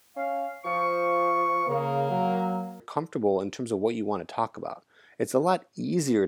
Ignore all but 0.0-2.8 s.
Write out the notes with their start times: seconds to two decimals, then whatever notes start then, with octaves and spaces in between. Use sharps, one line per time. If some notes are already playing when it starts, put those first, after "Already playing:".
0.16 C#4 F5
0.64 F3 C#6
1.68 C#3 A#3
2.10 F#3